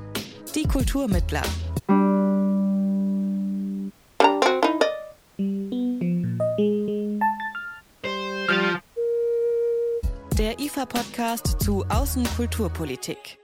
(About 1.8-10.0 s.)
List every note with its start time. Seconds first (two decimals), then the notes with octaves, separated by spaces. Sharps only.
1.89 G3 D4
4.20 G3 D4 A#5
4.42 C4 F#4
4.63 D#4 E4
4.81 D5 D#5
5.39 G3
5.72 B3
6.01 F3
6.24 A#2
6.40 D#5
6.58 G#3
6.88 G#3
7.21 A5
7.40 A6
7.55 F6
8.04 G3 C5
8.49 F3 G3 F6 G6 A6
8.96 A#4